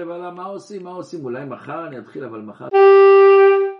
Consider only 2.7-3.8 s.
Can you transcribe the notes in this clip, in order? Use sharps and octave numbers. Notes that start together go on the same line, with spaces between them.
G4